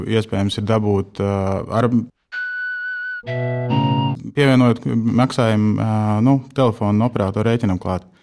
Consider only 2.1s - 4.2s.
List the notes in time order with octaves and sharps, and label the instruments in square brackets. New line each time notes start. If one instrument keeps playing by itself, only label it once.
[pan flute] F#6
[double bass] B2 [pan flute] E5
[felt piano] A2 C#3 [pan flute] A#5